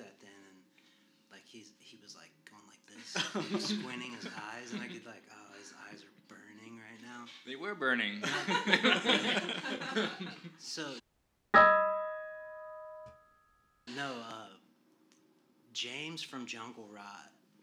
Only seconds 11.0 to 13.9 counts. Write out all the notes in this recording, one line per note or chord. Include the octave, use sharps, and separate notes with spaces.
D#5 B5 D#6 E6 G#6 A#6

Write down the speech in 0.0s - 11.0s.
that then. And like he's, he was like this, squinting his eyes. And I could like, oh, his eyes are burning right now. They were burning. So